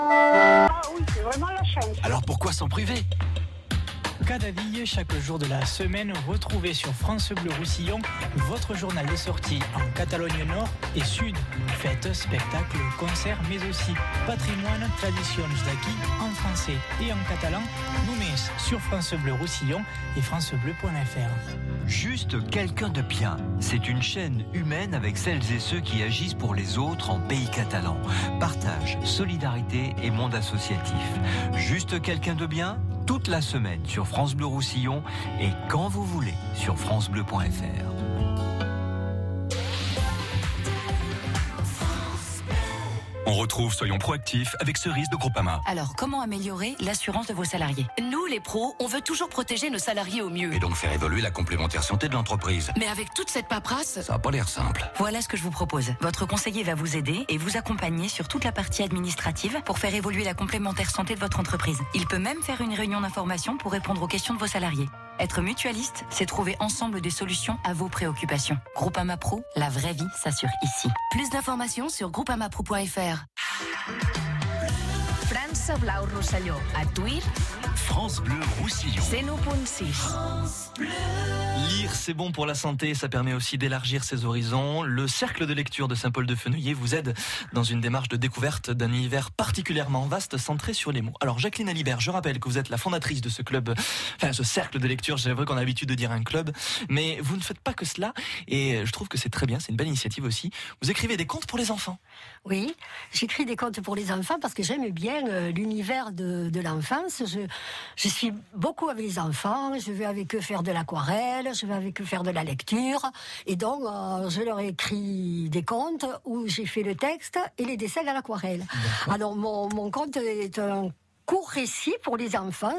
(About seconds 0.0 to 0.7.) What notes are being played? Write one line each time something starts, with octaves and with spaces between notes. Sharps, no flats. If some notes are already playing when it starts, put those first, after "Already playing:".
Already playing: D4
E5
G3 E5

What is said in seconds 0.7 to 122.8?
Ah oui, c'est vraiment la chance. Alors pourquoi s'en priver? Cadaville, chaque jour de la semaine, retrouvez sur France Bleu Roussillon votre journal de sortie en Catalogne Nord et Sud. Fêtes, spectacles, concerts, mais aussi patrimoine, traditions d'acquis en français et en catalan. Nous sur France Bleu Roussillon et francebleu.fr. Juste quelqu'un de bien. C'est une chaîne humaine avec celles et ceux qui agissent pour les autres en pays catalan. Partage, solidarité et monde associatif. Juste quelqu'un de bien? Toute la semaine sur France Bleu Roussillon et quand vous voulez sur francebleu.fr. retrouve Soyons proactifs avec Cerise de Groupama. Alors, comment améliorer l'assurance de vos salariés? Nous, les pros, on veut toujours protéger nos salariés au mieux. Et donc faire évoluer la complémentaire santé de l'entreprise. Mais avec toute cette paperasse, Ça n'a pas l'air simple. Voilà ce que je vous propose. Votre conseiller va vous aider et vous accompagner sur toute la partie administrative pour faire évoluer la complémentaire santé de votre entreprise. Il peut même faire une réunion d'information pour répondre aux questions de vos salariés. Être mutualiste, c'est trouver ensemble des solutions à vos préoccupations. Groupama Pro, la vraie vie s'assure ici. plus d'informations sur groupamapro.fr. França Blau Rosselló. A Tuir, France Bleu Roussillon. 101.6. Lire, c'est bon pour la santé, ça permet aussi d'élargir ses horizons. Le cercle de lecture de Saint-Paul de Fenouillet vous aide dans une démarche de découverte d'un univers particulièrement vaste centré sur les mots. Alors Jacqueline Alibert, je rappelle que vous êtes la fondatrice de ce club, enfin ce cercle de lecture, c'est vrai qu'on a l'habitude de dire un club, mais vous ne faites pas que cela et je trouve que c'est très bien, c'est une belle initiative aussi. Vous écrivez des contes pour les enfants. Oui, j'écris des contes pour les enfants parce que j'aime bien euh, l'univers de, de l'enfance. Je, je suis beaucoup avec les enfants, je vais avec eux faire de l'aquarelle, je vais avec eux faire de la lecture. Et donc, euh, je leur ai écrit des contes où j'ai fait le texte et les dessins à l'aquarelle. Alors, mon, mon conte est un court récit pour les enfants.